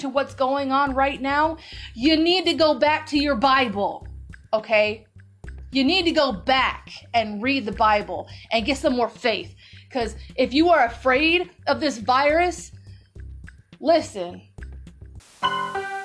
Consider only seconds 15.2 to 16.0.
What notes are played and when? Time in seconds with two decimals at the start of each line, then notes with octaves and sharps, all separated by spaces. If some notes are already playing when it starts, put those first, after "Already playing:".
15.42 F1 B5 C6 F#6 F#7
15.75 G4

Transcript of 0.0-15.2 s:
to what's going on right now, you need to go back to your Bible, okay? You need to go back and read the Bible and get some more faith. Because if you are afraid of this virus, listen,